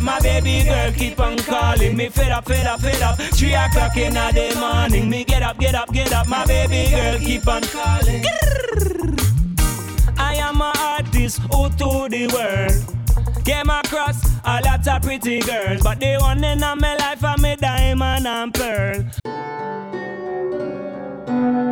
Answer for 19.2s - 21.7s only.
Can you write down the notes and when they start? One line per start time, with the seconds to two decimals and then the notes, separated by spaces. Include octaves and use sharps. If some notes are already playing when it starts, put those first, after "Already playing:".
19.25 D3 A4
19.59 G3
19.92 D2 F#4
20.26 D2
20.52 D4
20.60 G3 C#4
20.93 D2
21.27 D3 B3